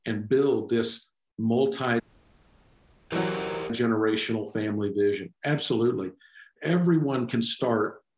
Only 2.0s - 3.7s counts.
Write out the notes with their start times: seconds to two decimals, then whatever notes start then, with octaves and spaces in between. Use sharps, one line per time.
3.12 E3 F#3 G4 A#4 C5